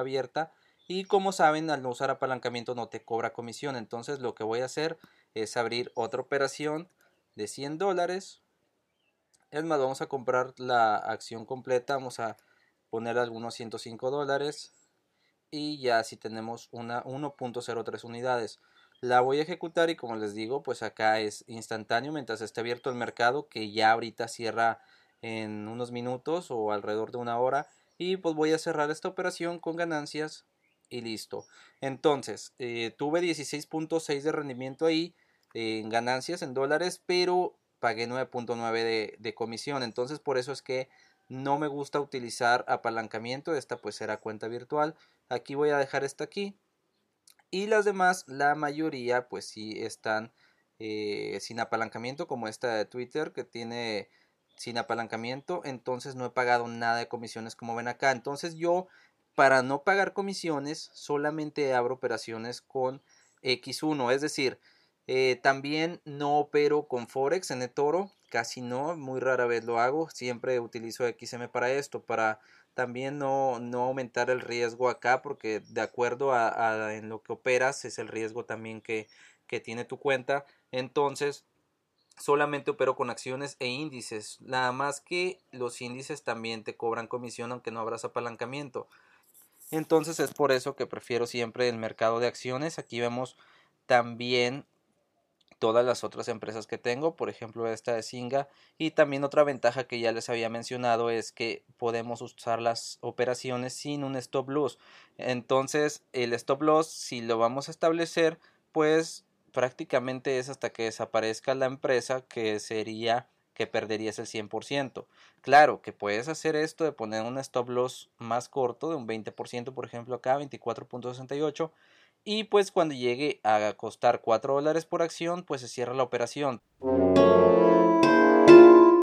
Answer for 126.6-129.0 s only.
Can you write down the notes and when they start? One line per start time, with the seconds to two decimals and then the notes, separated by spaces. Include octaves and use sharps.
126.83 F#2 C3
127.16 F3 A3 C#4 A#4
127.55 E4
128.03 A#3 D4 G#4 C5
128.48 F4 A5